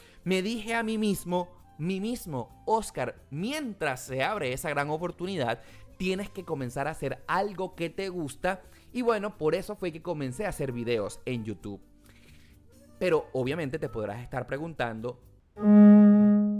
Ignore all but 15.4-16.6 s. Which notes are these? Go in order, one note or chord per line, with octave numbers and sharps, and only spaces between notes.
G#3